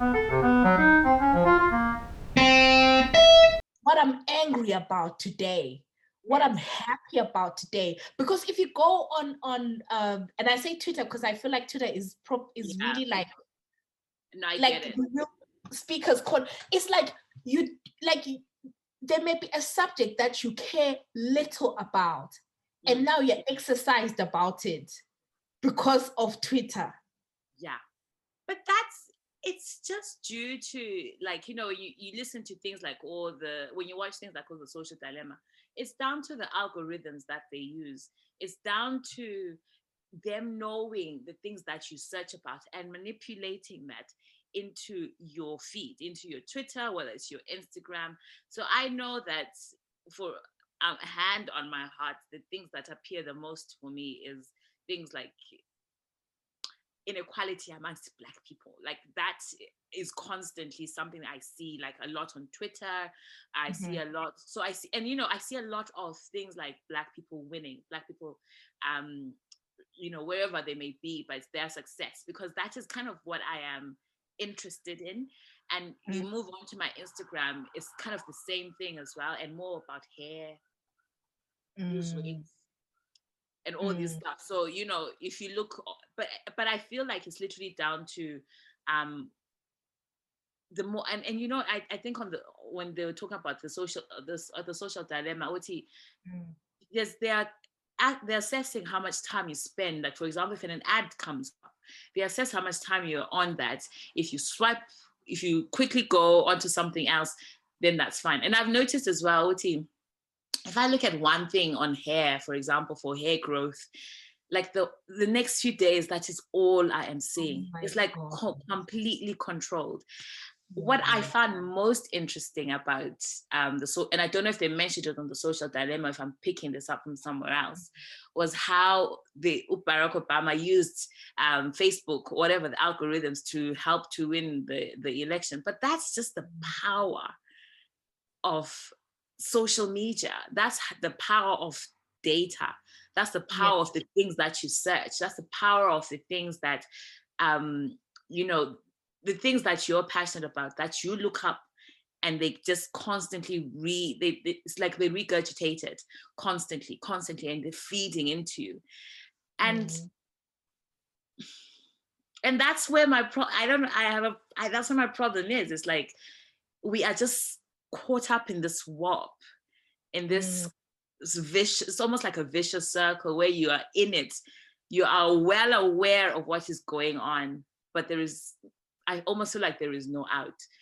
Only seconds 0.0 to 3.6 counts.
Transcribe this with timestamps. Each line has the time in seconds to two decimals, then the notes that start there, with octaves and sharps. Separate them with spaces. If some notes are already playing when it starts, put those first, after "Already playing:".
0.01 B3
0.14 A4
0.30 C3
0.42 B3
0.64 F#3
0.78 D#4
1.05 C4
1.20 C#4
1.34 F3
1.45 F4
1.59 F4
1.71 A#3
2.37 C4
3.14 E5